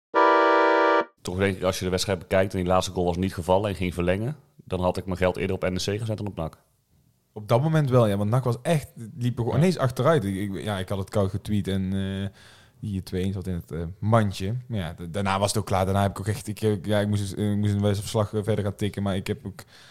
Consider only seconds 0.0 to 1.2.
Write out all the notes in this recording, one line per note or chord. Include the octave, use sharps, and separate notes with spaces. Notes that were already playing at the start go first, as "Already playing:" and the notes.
E4 G4 A#4 B4 D5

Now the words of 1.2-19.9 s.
Toch denk ik, als je de wedstrijd bekijkt en die laatste goal was niet gevallen en ging verlengen, dan had ik mijn geld eerder op NEC gezet dan op NAC. Op dat moment wel, ja. Want NAC was echt... Liep er gewoon ineens achteruit. Ik, ja, ik had het koud getweet en... eh die 2 zat in het eh, mandje. Maar ja, da- daarna was het ook klaar. Daarna heb ik ook echt... Ik, eh, ja, ik moest, ik moest een wedstrijdverslag verder gaan tikken. Maar ik heb ook